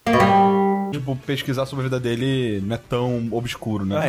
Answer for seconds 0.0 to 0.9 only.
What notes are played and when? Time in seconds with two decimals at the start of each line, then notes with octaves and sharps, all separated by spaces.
0.07 A#3
0.13 B2
0.20 G3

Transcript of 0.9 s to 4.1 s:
tipo, pesquisar sobre a vida dele não é tão obscuro, né?